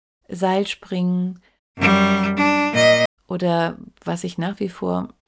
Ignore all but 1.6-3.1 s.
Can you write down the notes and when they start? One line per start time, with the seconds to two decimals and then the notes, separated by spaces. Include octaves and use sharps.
1.77 F#2 G3
2.37 D4
2.72 A#2 D#5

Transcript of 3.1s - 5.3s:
oder was ich nach wie vor